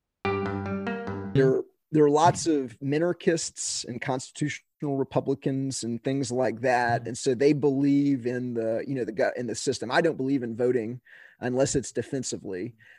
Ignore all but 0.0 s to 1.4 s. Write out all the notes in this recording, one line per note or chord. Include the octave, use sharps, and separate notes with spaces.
G2 G4
G2
G3
A#3
G2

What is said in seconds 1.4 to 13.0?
There, there are lots of minarchists and constitutional Republicans and things like that, and so they believe in the you know the in the system. I don't believe in voting unless it's defensively